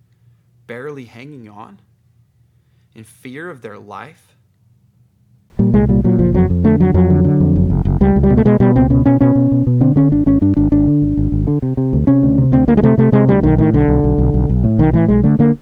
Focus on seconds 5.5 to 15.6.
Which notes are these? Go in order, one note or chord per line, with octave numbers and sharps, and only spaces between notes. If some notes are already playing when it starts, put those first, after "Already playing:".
A#2 G3
C2 G#3
A#2 G3
A#2 F#3
F#1 F3
F2 F#3
F2
D3 A3
F2 F#3
F2 F#3
D3
D3
F2
F#1
F#1
F#1
C#2 G3
C#2
G3
B2
A3
B2 G#3
B2 G3
C#2 C4
B2 C#4
B2 C#4
B2 C#4
B2
B2
B2
D3 C4
D3 C#4
G#1 D4
G#1 C#4
G2 D4
G#1 D4
G#1 D4
D3
G#1
G#1
G#1
D3
C3
C3
D2
C3 C#4
D2
C3
D2 C4
D2 A#3
G#3
C3 A3
C3 A3
C3 G#3
D2 G3
B1 D#3
A2 D#3
B1 D3
B1
B1
B1
B1
B1
A2
B1 D#3
A2 E3
B1 G#3
D3 A3
D3 A#3